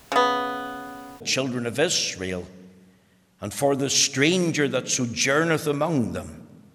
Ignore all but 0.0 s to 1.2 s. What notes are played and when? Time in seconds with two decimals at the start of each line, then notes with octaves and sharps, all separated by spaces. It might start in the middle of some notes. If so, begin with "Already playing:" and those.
0.12 C#3 B3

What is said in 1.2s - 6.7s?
children of Israel, and for the stranger that sojourneth among them,